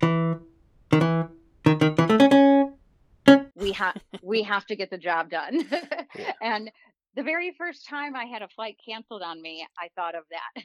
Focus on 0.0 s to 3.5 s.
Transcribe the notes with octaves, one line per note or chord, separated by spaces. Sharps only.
E3
D#3
E3
D#3
D#3
E3
A3
C#4
C#4
C#4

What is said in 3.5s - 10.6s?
We have we have to get the job done. yeah. And the very first time I had a flight canceled on me, I thought of that,